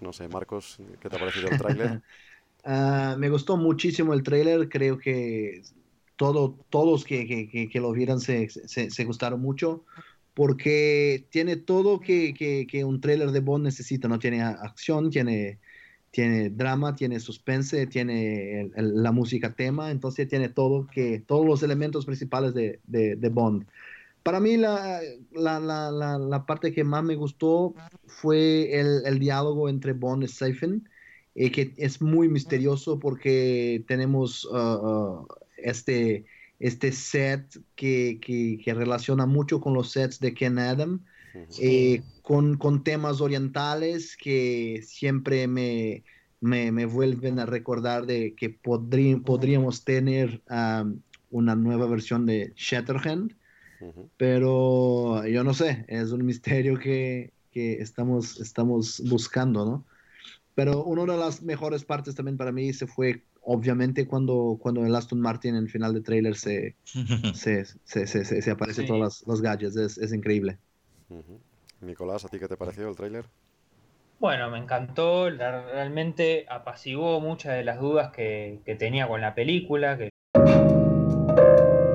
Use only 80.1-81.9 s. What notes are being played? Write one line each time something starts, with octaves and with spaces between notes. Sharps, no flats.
E2 C3 D#3 G#3 C#5 D#5
D#5
C5 D5